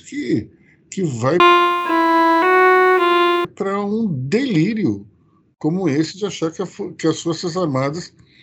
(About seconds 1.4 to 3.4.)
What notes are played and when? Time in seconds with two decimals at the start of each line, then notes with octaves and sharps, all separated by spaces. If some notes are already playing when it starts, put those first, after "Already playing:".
Already playing: F4
1.87 E4
2.42 F#4
2.99 F4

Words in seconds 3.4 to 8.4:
para um delírio como esse de achar que, a, que as Forças Armadas